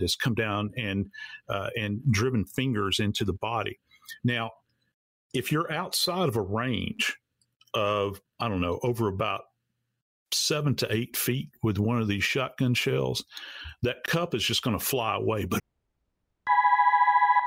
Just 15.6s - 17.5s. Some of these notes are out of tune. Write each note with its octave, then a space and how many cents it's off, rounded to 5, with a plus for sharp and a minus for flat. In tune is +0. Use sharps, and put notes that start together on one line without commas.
G#5 +0 B5 +0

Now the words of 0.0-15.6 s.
has come down and uh, and driven fingers into the body. Now, if you're outside of a range of I don't know over about seven to eight feet with one of these shotgun shells, that cup is just going to fly away. But